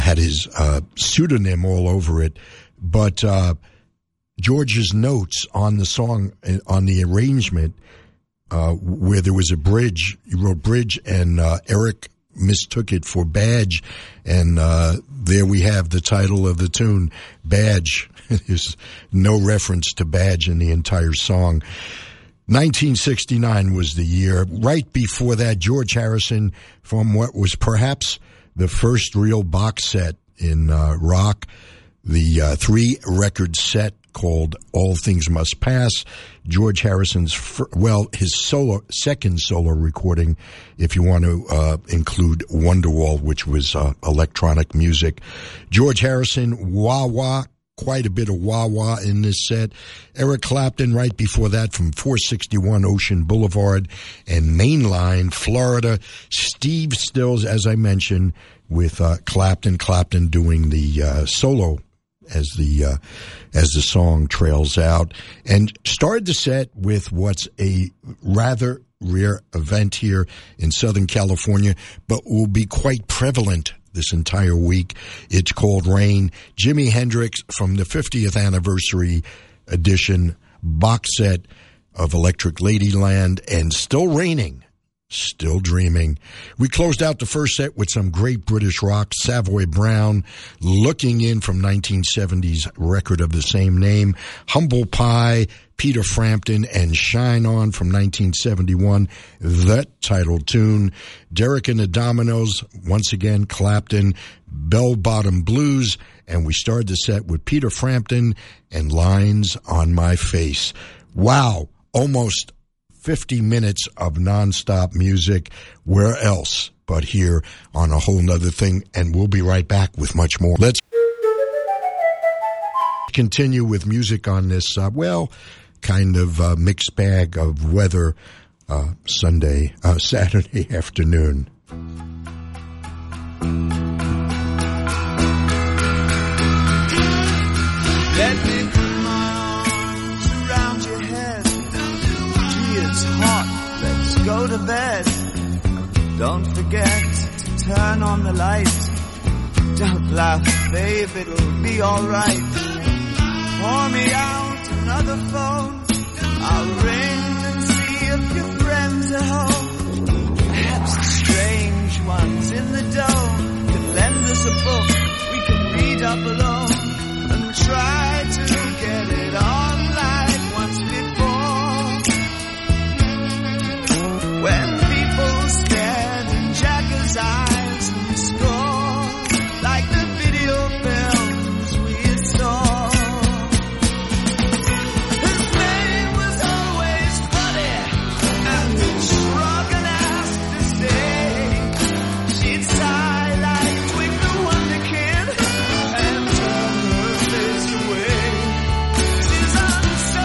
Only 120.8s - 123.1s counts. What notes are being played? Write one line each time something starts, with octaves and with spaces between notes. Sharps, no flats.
A#4
A4
C#5
D5
G5
F#5
F5
E5
E5
A5
G#5
C6
B5